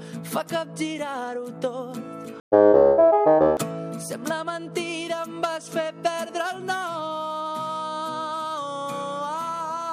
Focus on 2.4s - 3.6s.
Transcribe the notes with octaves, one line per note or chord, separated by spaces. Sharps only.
G#2
C#2
E4
G#4
D#3
D#2